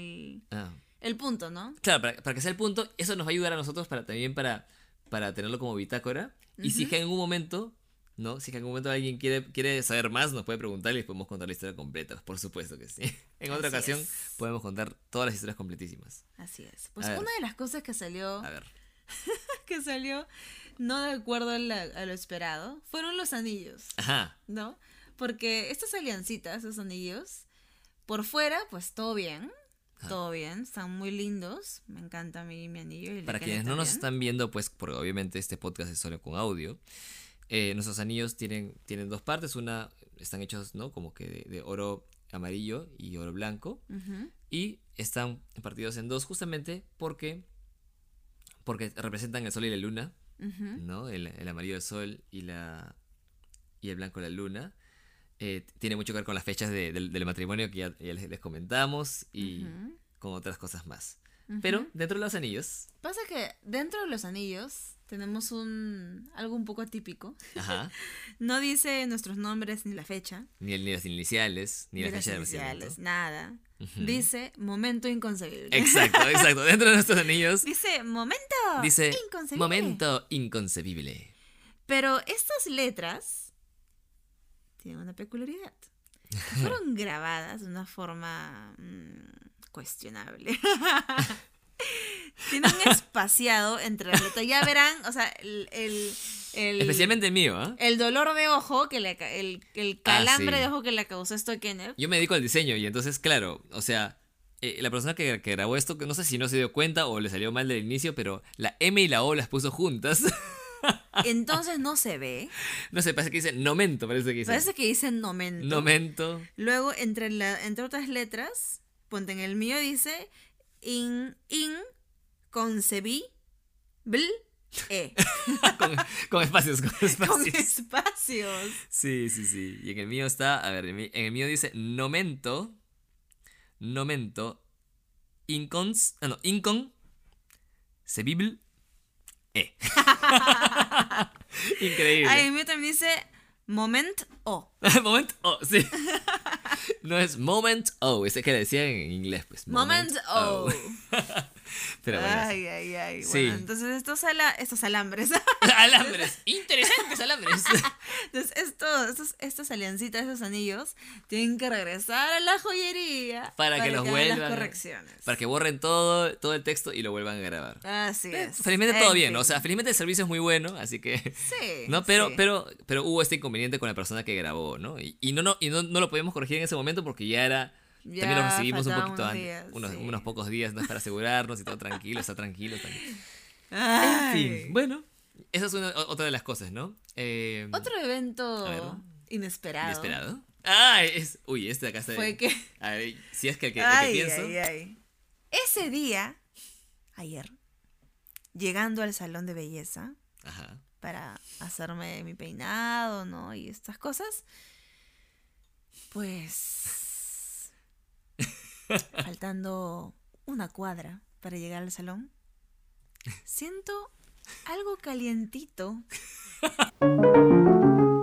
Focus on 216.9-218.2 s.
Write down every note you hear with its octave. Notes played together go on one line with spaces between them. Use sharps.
D3 C#5
G#3 B4
D3 A#4
F3
A3 F#4
C#3 G4
C#3 G#4